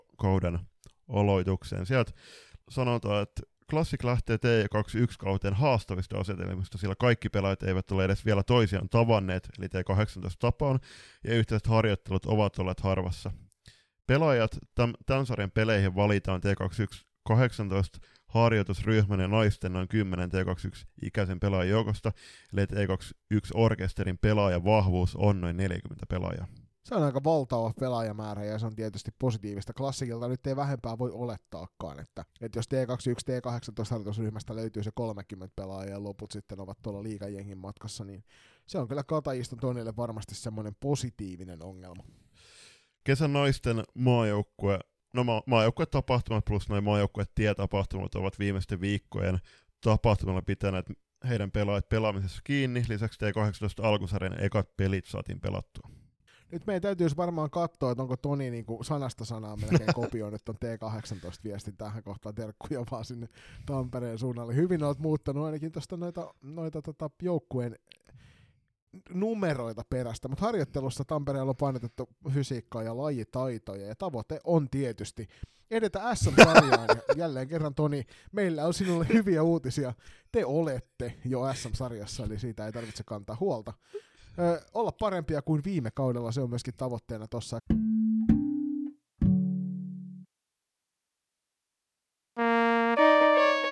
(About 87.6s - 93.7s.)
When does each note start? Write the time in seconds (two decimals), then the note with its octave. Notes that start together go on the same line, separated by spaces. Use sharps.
87.70 A3
88.29 C4 D4
89.22 D3 F#3
92.38 A#3
92.97 D#4 D5
93.35 C#5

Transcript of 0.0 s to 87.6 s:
kauden oloitukseen. Sieltä sanotaan, että Classic lähtee T21 kauteen haastavista asetelmista, sillä kaikki pelaajat eivät ole edes vielä toisiaan tavanneet, eli T18 tapaan, ja yhteiset harjoittelut ovat olleet harvassa. Pelaajat tämän sarjan peleihin valitaan T21 18 harjoitusryhmän ja naisten noin 10 T21-ikäisen pelaajan joukosta, eli T21-orkesterin pelaajan vahvuus on noin 40 pelaajaa. Se on aika valtava pelaajamäärä ja se on tietysti positiivista. Klassikilta nyt ei vähempää voi olettaakaan, että, että jos T21, T18 harjoitusryhmästä löytyy se 30 pelaajaa ja loput sitten ovat tuolla liigajengin matkassa, niin se on kyllä Katajiston Tonille varmasti semmoinen positiivinen ongelma. Kesän naisten maajoukkue no ma- maajoukkuetapahtumat plus noin maajoukkuetietapahtumat ovat viimeisten viikkojen tapahtumalla pitäneet heidän pelaajat pelaamisessa kiinni. Lisäksi T18 alkusarjan ekat pelit saatiin pelattua. Nyt meidän täytyisi varmaan katsoa, että onko Toni niin kuin sanasta sanaa melkein kopioinut on T18-viestin tähän kohtaan terkkuja vaan sinne Tampereen suunnalle. Hyvin olet muuttanut ainakin tuosta noita, noita tota, joukkueen numeroita perästä, mutta harjoittelussa Tampereella on painotettu fysiikkaa ja lajitaitoja, ja tavoite on tietysti edetä SM-sarjaan. jälleen kerran Toni, meillä on sinulle hyviä uutisia. Te olette jo SM-sarjassa, eli siitä ei tarvitse kantaa huolta. Olla parempia kuin viime kaudella, se on myöskin tavoitteena tuossa.